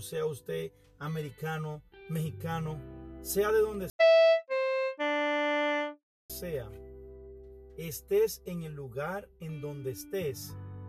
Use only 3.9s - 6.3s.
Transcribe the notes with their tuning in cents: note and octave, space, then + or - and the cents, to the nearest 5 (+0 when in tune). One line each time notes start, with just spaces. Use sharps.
E5 -5
C5 +15
D4 +5